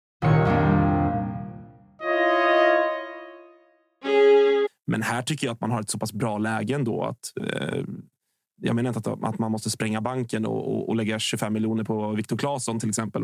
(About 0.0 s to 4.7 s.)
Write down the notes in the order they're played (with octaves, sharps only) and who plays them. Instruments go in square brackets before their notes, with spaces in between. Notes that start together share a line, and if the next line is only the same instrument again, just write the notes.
[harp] C2 A#2 D#3 C#5 C#7
F2 G3 A#3 D4
[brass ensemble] E4 F4 C#5 D#5
[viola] C#4 G#4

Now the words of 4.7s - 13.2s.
Men här tycker jag att man har ett så pass bra läge ändå. Att, eh, jag menar inte att, att man måste spränga banken och, och, och lägga 25 miljoner på Viktor Claesson till exempel.